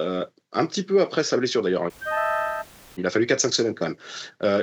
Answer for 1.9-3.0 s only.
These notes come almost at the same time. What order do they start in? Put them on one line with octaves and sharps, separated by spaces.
G6 D#5 A5 E5